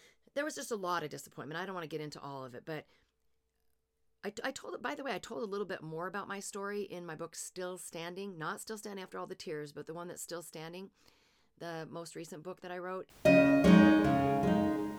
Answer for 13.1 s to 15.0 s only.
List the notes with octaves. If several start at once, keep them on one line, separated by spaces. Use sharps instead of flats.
C#3 D#5
G#3 D#4 C#5
C#3
G#3 D#4